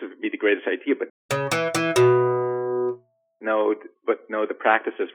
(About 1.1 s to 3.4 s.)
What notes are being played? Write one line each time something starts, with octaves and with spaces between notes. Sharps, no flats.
C#3
E3
E3
B2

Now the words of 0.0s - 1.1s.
would be the greatest idea, but